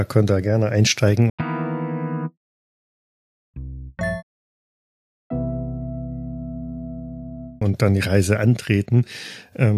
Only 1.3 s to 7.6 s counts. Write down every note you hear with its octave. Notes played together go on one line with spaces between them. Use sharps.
D#3 E3 A#3 B3 E4
C2
A#1 G2 F3 E5 A6
B1 C3 E3 B3 E5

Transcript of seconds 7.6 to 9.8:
und dann die Reise antreten.